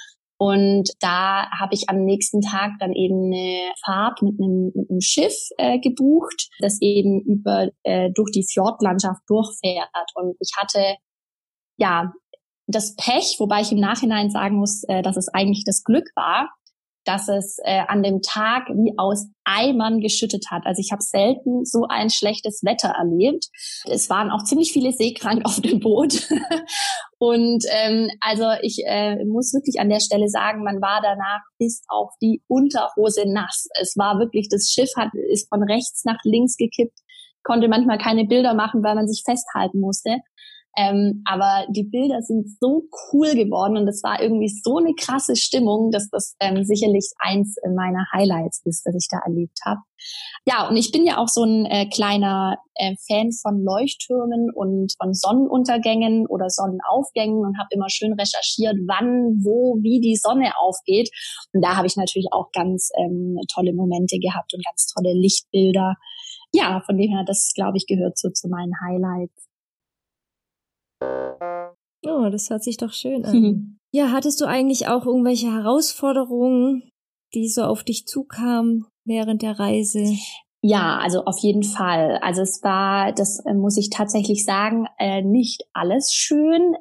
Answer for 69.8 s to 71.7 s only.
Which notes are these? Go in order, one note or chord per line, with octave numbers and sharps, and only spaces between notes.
C2
F3